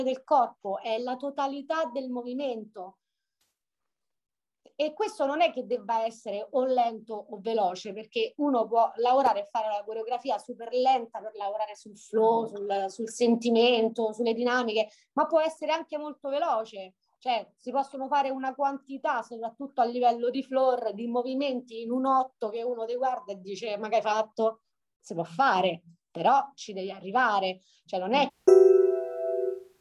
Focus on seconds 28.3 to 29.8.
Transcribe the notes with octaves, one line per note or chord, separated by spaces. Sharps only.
F#4 G4 B4 E5